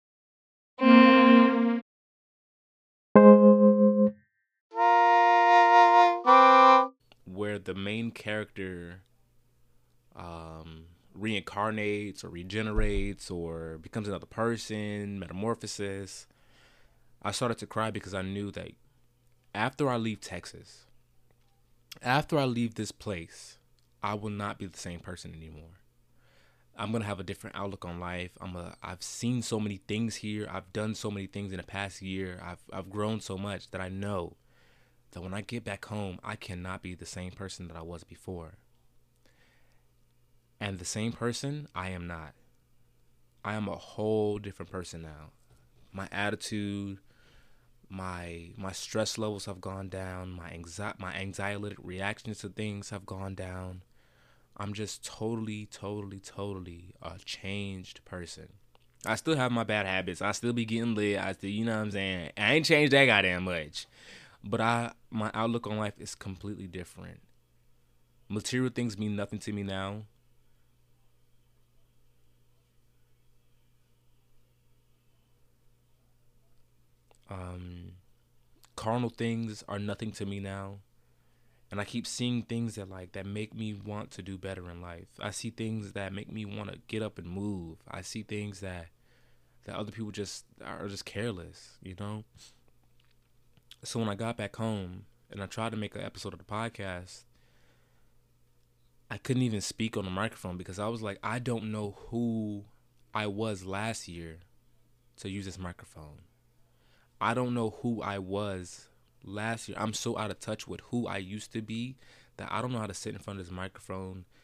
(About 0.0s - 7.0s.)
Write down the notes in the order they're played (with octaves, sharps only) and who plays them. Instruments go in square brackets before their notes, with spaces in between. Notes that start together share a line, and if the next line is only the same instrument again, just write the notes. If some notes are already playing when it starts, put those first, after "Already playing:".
[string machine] A#3 [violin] C4
[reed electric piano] G#3 C5
[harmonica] F4 A#4
C4 B4 D6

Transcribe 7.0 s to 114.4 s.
where the main character um, reincarnates or regenerates or becomes another person, metamorphosis. I started to cry because I knew that after I leave Texas, after I leave this place, I will not be the same person anymore. I'm gonna have a different outlook on life. I'm a I've seen so many things here. I've done so many things in the past year. I've I've grown so much that I know that when I get back home, I cannot be the same person that I was before. And the same person, I am not. I am a whole different person now. My attitude, my my stress levels have gone down. My anxiety my anxiolytic reactions to things have gone down. I'm just totally totally totally a changed person. I still have my bad habits. I still be getting lit. I still you know what i'm saying? I ain't changed that goddamn much. But i my outlook on life is completely different. Material things mean nothing to me now Um, carnal things are nothing to me now. And I keep seeing things that like that make me want to do better in life. I see things that make me want to get up and move. I see things that that other people just are just careless, you know? So when I got back home and I tried to make an episode of the podcast, I couldn't even speak on the microphone because I was like, I don't know who I was last year to use this microphone. I don't know who I was last year. I'm so out of touch with who I used to be that I don't know how to sit in front of this microphone